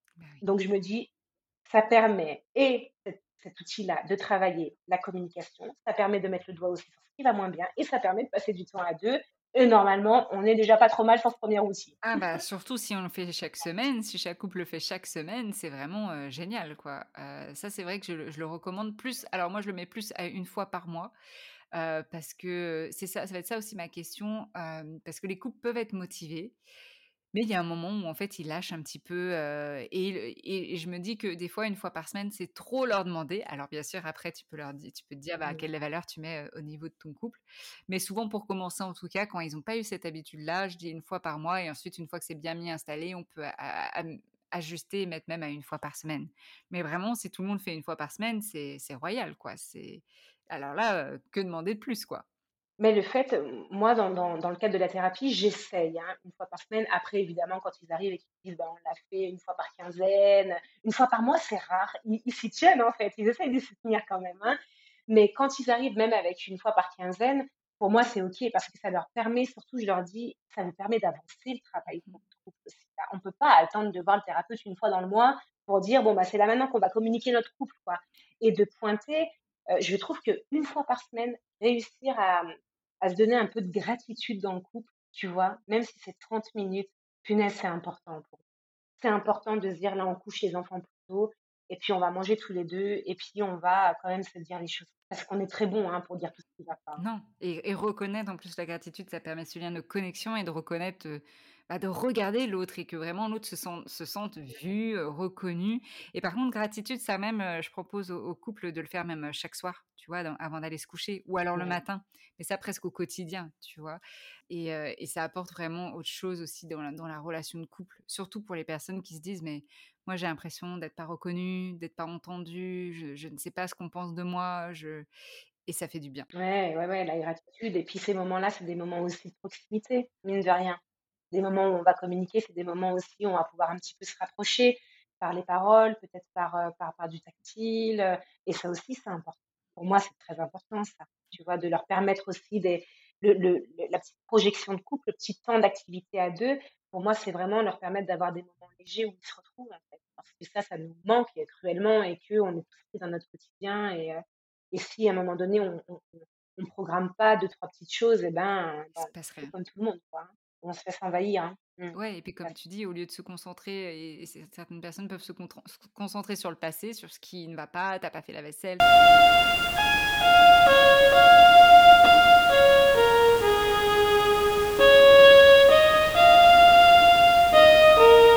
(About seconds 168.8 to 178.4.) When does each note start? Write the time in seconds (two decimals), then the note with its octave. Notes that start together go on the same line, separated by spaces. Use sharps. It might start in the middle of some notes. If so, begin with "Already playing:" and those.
Already playing: F5
169.76 G#5
170.22 F5
170.68 C#5
171.13 F5
172.05 F5
172.51 C#5
172.96 A#4
173.42 G#4
174.79 C#5
175.70 D#5
176.16 F5
177.53 D#5
177.98 A#4